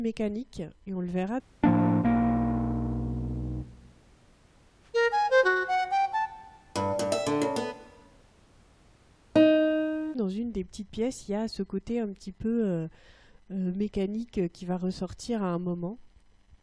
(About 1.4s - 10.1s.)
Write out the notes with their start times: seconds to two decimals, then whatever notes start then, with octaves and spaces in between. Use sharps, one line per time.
1.64 A2 F3 A#3 D4
2.03 B1 A#3
4.94 A#4
5.12 G#5
5.31 C5
5.45 F#4
5.68 F#5
5.91 G5
6.13 A5
6.76 G2
6.99 G2
7.12 E5
7.26 D3
7.42 C#3
7.56 B3
9.35 D#4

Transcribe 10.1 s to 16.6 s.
dans une des petites pièces, il y a ce côté un petit peu mécanique qui va ressortir à un moment.